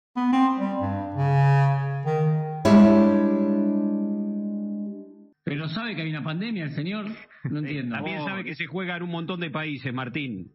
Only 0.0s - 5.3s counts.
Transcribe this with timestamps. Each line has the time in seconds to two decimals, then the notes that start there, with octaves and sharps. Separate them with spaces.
0.16 B3
0.33 C4
0.58 G3
0.82 G2
1.15 C#3
2.05 D#3
2.65 G3 G#3 D4 E4 G4 C#5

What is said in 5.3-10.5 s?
Pero sabe que hay una pandemia el señor, no entiendo. También sabe que se juega en un montón de países, Martín.